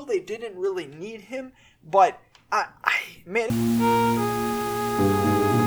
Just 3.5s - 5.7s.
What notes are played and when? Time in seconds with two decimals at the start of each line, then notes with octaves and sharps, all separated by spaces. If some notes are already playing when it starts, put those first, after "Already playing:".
Already playing: A#2
3.80 A#4
4.19 G#4
4.98 G2
5.24 G#2
5.51 A#2